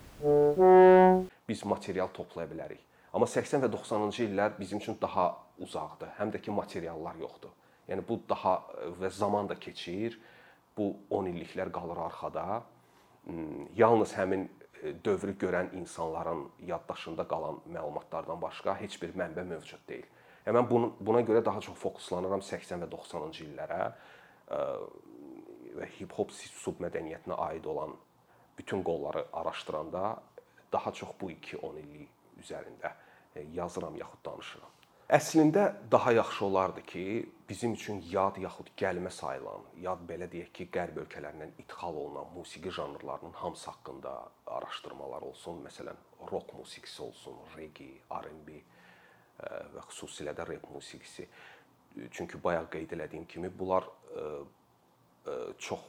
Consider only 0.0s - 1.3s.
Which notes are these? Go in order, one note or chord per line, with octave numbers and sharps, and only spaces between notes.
D3
F#3